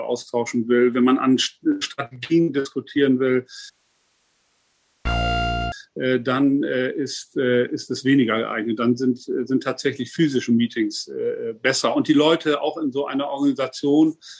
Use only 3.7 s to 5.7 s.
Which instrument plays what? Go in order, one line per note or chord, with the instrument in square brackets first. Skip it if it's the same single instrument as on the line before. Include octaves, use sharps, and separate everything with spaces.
[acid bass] A#1 [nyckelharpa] F5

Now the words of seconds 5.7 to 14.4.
äh, dann äh, ist, äh, ist es weniger geeignet. Dann sind, sind tatsächlich physische Meetings äh, besser. Und die Leute auch in so einer Organisation